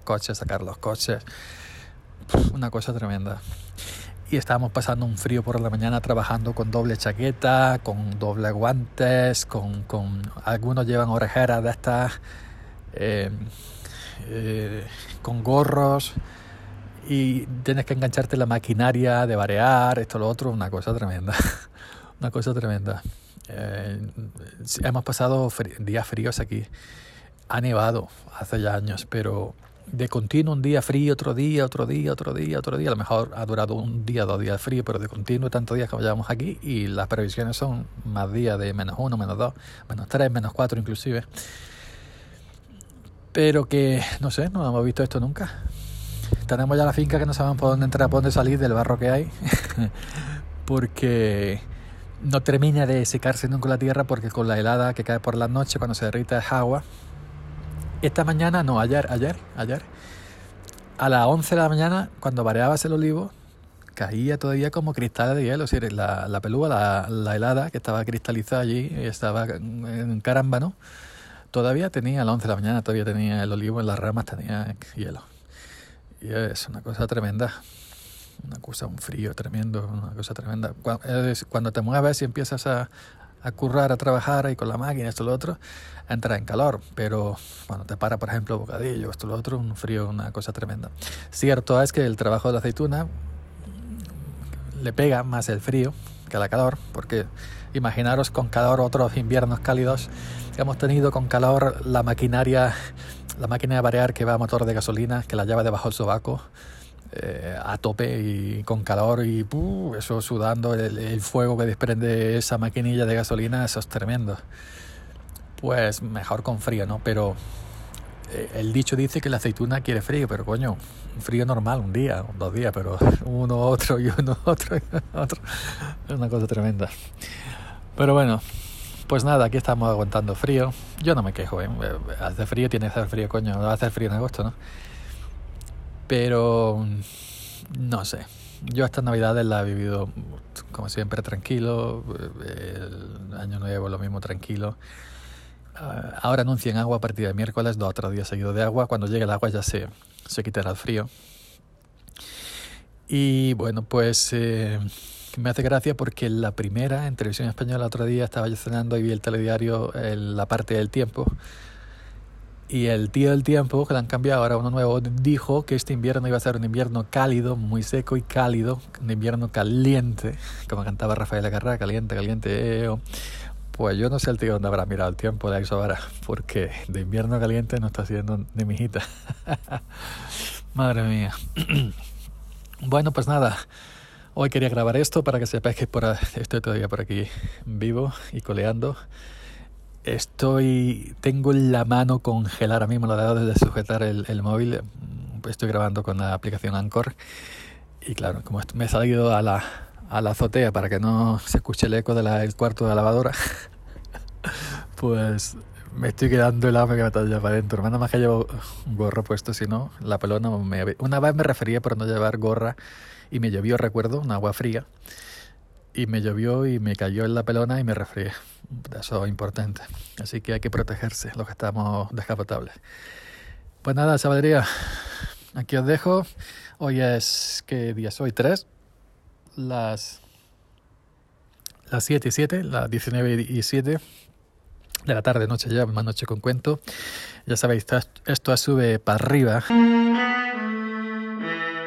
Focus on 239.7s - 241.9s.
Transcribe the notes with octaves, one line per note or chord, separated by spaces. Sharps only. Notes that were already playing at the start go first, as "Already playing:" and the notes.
Already playing: A#3
B3
A3
E3